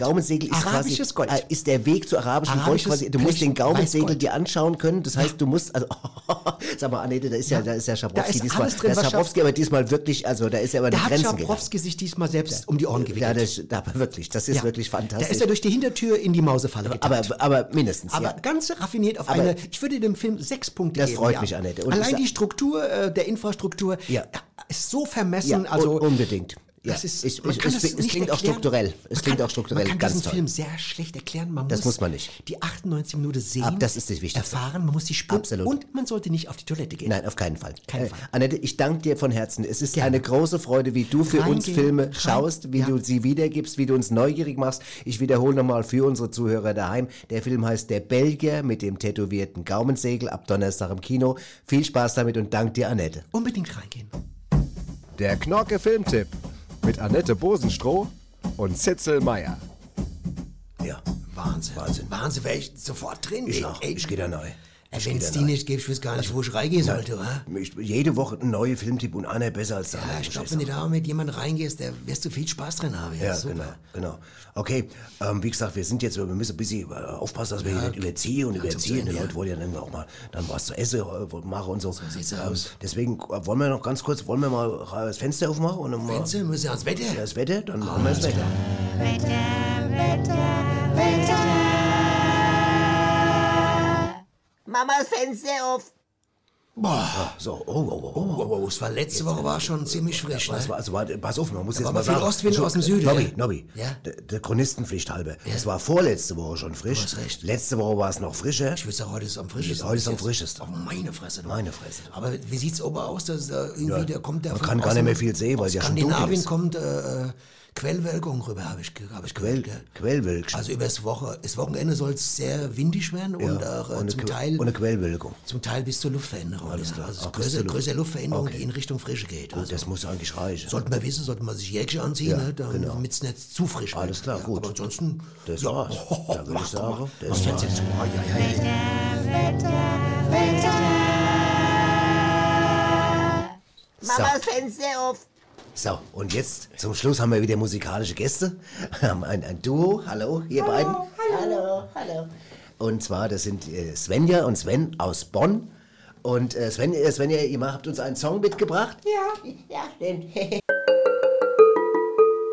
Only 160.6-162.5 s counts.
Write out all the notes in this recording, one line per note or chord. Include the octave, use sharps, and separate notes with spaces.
C#5
C5
B4
C5
B4
A4
F4
F4
A4